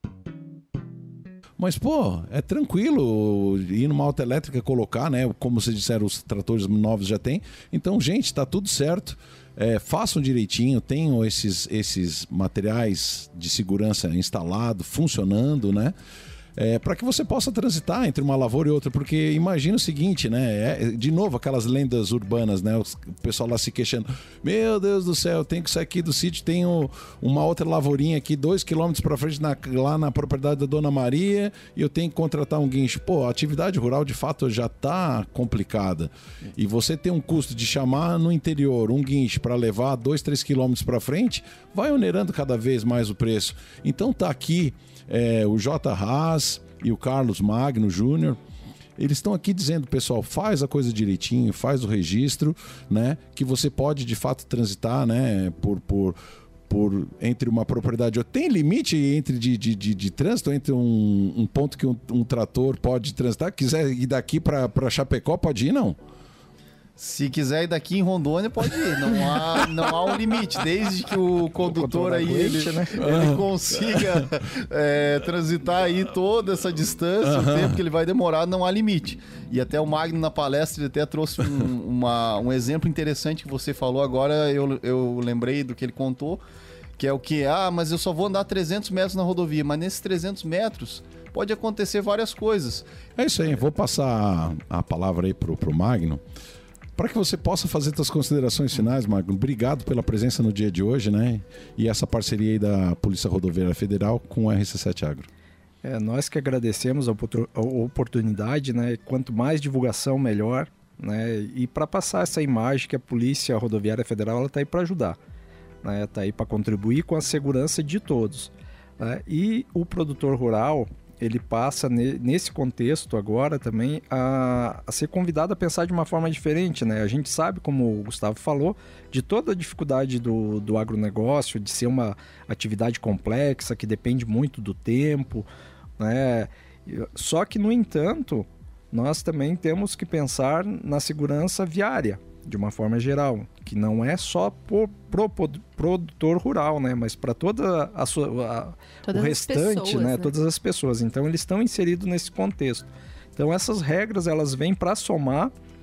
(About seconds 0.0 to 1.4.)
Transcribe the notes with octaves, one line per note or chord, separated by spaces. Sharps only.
F#2
D#3 F3 C#4
B2 E3 G3
F#3